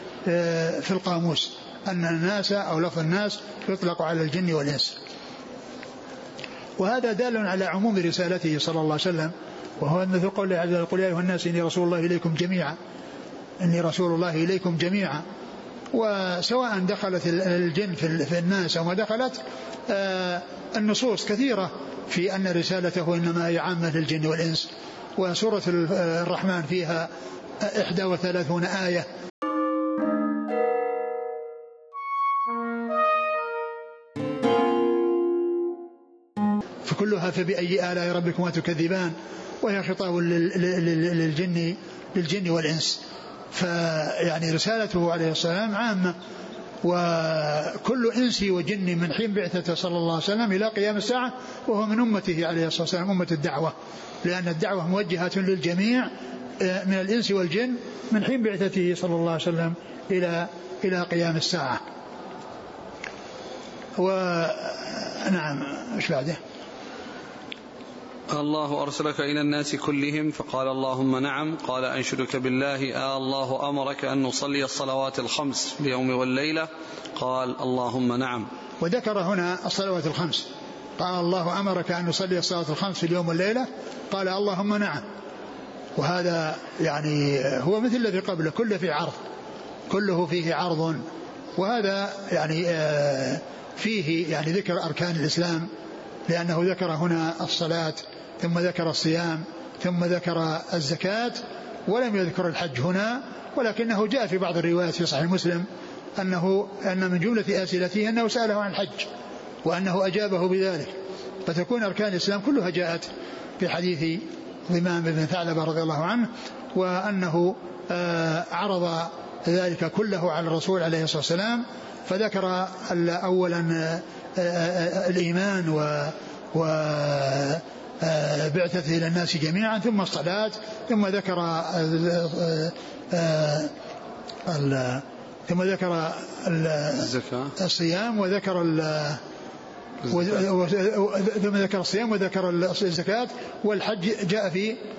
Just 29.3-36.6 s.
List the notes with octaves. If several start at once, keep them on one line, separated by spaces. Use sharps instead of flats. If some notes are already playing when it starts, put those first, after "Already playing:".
D#4 C5 D6
A3 D4 D#5
A#4 B4 D#5 F#5
C#6
A#3
D#5
A#4
D3 C4
B3 C#4 F4 A#4 F5 G5
G#3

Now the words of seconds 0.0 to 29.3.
آه، في القاموس أن الناس أو لفظ الناس يطلق على الجن والإنس. وهذا دال على عموم رسالته صلى الله عليه وسلم وهو مثل قول الله عز وجل قل يا أيها الناس إني رسول الله إليكم جميعا أني رسول الله إليكم جميعا. وسواء دخلت الجن في الناس أو ما دخلت آه، النصوص كثيرة في أن رسالته إنما هي عامة للجن والإنس. وسورة الرحمن فيها 31 آية